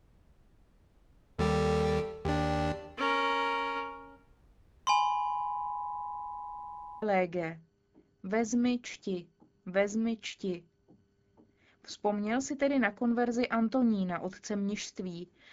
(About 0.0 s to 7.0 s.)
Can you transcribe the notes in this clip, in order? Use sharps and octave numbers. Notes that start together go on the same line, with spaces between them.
D#2 G3 G4 A4
D#2 D4 G4
C#4 A#4
G#5 B5 C6